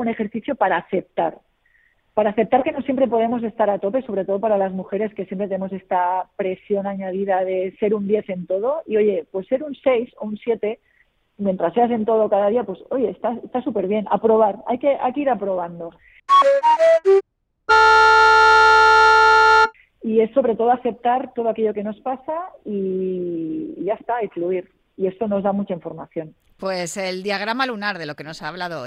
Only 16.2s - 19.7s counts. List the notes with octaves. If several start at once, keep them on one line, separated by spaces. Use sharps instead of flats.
C#6
C#5
A#5
E5
G4
A4 F6